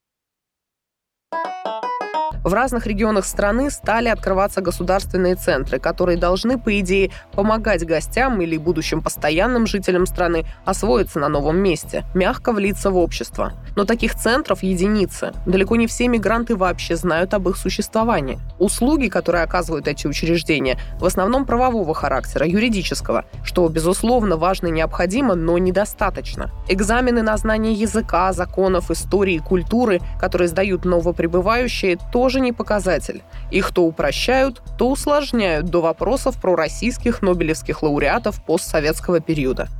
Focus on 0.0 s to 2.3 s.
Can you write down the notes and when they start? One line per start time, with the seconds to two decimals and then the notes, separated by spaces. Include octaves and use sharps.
1.32 E4
1.45 F#4
1.65 A3
1.83 B4
2.01 G#4
2.14 D#4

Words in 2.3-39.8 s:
В разных регионах страны стали открываться государственные центры, которые должны, по идее, помогать гостям или будущим постоянным жителям страны освоиться на новом месте, мягко влиться в общество. Но таких центров единицы. Далеко не все мигранты вообще знают об их существовании. Услуги, которые оказывают эти учреждения, в основном правового характера, юридического, что, безусловно, важно необходимо, но недостаточно. Экзамены на знание языка, законов, истории, культуры, которые сдают новоприбывающие, тоже не показатель. Их то упрощают, то усложняют до вопросов про российских нобелевских лауреатов постсоветского периода.